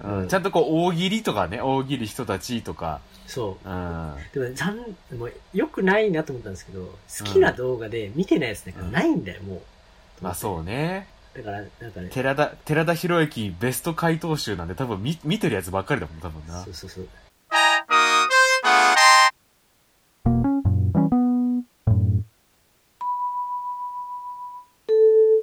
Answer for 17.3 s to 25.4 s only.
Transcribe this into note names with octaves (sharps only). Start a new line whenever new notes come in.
E4 D#5 G5 G#5 A#5
A#3 D#4 F#4 A#4 D#6
C5
A3 B3 D4 F4 G#4 F#5
D#5 G5 A5 A#5 C6
E1 B2 A#3
C#4
F#2 A#2
E3 G3 A#3 C#4
B3
F#2 A2
B5
A4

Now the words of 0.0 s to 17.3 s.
ううんん。ちゃんとこう、大喜利とかね、大喜利人たちとか。そう。うん。でもね、残、もう、良くないなと思ったんですけど、好きな動画で見てないやつなんかないんだよ、もう。まあそうね。だから、なんかね、寺田、寺田博之ベスト回答集なんで多分見、見てるやつばっかりだもん、多分な。そうそうそう。